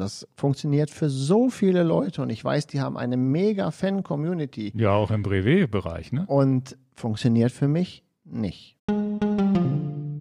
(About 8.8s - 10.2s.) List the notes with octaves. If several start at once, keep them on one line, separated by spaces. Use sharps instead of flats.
G#3
G#3
G3
F3
C3
D3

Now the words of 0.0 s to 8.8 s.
Das funktioniert für so viele Leute und ich weiß, die haben eine mega Fan-Community. Ja, auch im Brevet-Bereich, ne? Und funktioniert für mich nicht.